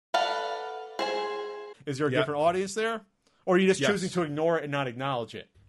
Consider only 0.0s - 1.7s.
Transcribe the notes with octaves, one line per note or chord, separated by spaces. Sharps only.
A4 B4 D5 F5 F#5
G#4 C5 G#5